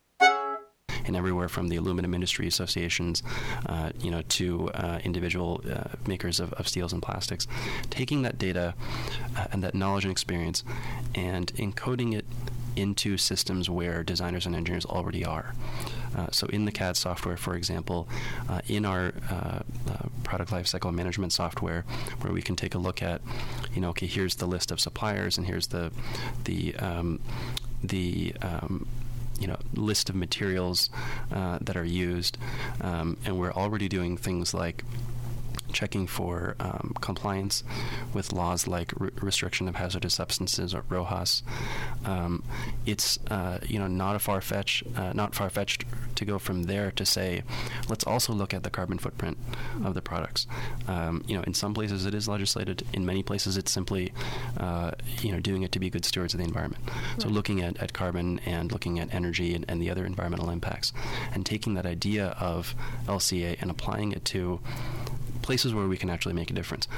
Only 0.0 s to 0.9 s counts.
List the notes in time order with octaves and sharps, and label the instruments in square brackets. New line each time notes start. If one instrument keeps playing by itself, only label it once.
[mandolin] C#4 G#4 E5 [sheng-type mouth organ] F#5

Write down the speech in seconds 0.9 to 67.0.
and everywhere from the aluminum industry associations, uh, you know, to uh, individual uh, makers of, of steels and plastics, taking that data uh, and that knowledge and experience and encoding it into systems where designers and engineers already are. Uh, so, in the CAD software, for example, uh, in our uh, uh, product lifecycle management software, where we can take a look at, you know, okay, here's the list of suppliers, and here's the the um, the um, you know list of materials uh, that are used, um, and we're already doing things like checking for um, compliance with laws like re- restriction of hazardous substances or RoHS. Um, it's uh, you know not a far fetch, uh, not far fetched to go from there to say, let's also look at the carbon footprint of the products. Um, you know, in some places it is legislated. In many places it's simply uh, you know doing it to be good stewards of the environment. So looking at, at carbon and looking at energy and, and the other environmental impacts, and taking that idea of LCA and applying it to places where we can actually make a difference.